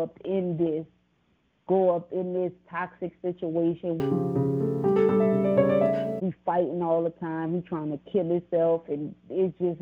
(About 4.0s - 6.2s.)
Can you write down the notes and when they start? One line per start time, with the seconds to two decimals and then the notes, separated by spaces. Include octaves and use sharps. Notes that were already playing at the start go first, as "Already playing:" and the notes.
Already playing: C#3 G4
4.11 F3
4.35 C#3
4.60 A3
4.84 G3 G4
4.96 A4
5.09 G3 A4
5.20 E5
5.32 C#3
5.44 D5
5.56 C#3 C#5
5.69 D5
5.81 A3 E5
6.05 A3